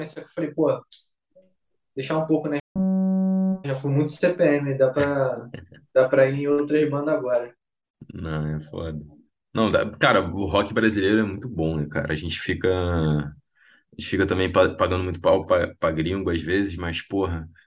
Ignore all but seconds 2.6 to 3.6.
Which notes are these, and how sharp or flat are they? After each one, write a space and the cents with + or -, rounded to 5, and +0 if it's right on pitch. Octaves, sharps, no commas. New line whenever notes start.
F#3 +40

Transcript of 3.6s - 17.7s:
Já fui muito CPM, dá pra, dá pra ir em outras bandas agora. Não, é foda. Não, cara, o rock brasileiro é muito bom, né, cara? A gente fica, a gente fica também pa- pagando muito pau pra, pra gringo às vezes, mas, porra,